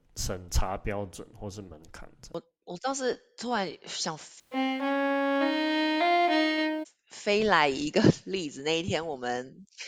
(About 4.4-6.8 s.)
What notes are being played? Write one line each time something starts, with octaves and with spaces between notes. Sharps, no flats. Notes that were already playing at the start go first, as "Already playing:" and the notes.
C4
C#4
D#4
F4
D#4